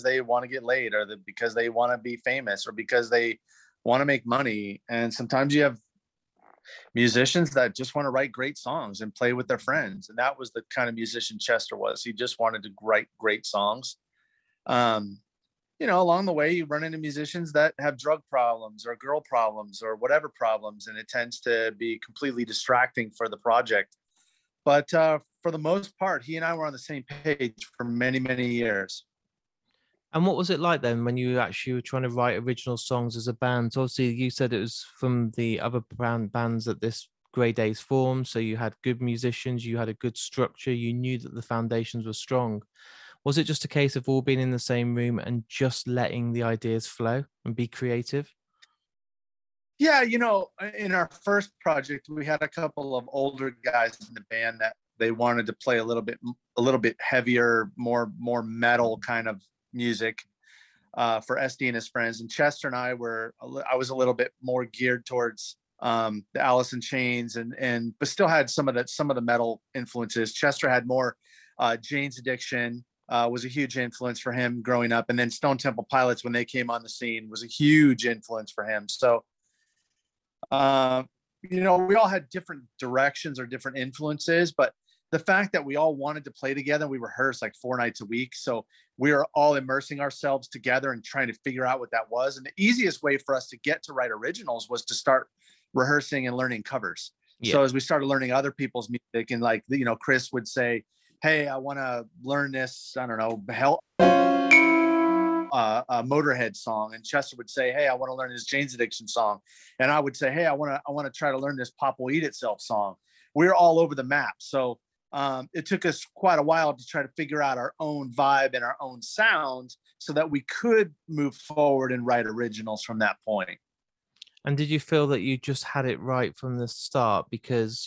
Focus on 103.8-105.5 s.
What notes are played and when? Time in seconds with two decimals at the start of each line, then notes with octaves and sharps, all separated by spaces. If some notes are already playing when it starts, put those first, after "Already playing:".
104.00 F#3 C#4 F4 C5
104.51 E4 C#7 D7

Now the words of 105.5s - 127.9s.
uh, a Motorhead song," and Chester would say, "Hey, I want to learn this Jane's Addiction song," and I would say, "Hey, I want to, I want to try to learn this Pop Will Eat Itself song." We are all over the map. So um, it took us quite a while to try to figure out our own vibe and our own sound so that we could move forward and write originals from that point. And did you feel that you just had it right from the start because